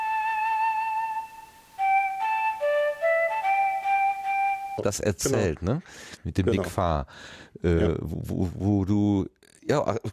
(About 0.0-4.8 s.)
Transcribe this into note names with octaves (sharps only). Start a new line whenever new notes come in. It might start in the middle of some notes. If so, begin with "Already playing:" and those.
Already playing: A5
G5
A5
D5
E5
A5
G5
G5
G5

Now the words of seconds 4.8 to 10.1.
du das erzählt, ne? Mit dem Genau. Big Far, äh, Ja. wo, wo, du, ja,